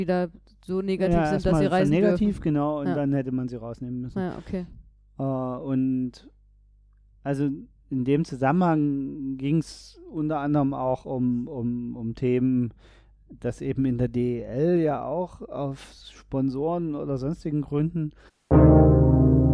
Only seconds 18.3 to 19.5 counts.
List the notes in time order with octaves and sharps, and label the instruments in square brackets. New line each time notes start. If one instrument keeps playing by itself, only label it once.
[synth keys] D2 C3 D#3